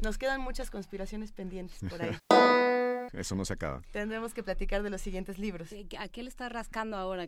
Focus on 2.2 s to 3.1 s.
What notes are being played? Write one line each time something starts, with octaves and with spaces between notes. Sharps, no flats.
B3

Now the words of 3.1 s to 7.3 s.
Eso no se acaba. Tendremos que platicar de los siguientes libros. ¿A qué le estás rascando ahora?